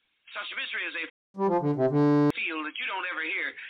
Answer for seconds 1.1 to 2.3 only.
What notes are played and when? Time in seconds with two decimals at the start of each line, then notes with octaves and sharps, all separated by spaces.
1.37 G3
1.47 F3
1.61 D3
1.76 C3
1.90 D3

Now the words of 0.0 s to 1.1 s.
such misery as they